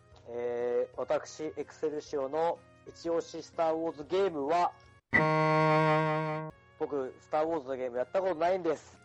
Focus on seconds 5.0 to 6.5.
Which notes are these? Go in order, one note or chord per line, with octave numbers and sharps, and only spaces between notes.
D#3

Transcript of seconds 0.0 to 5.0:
えー、私、エクセルシオの一押しスターウォーズゲームは、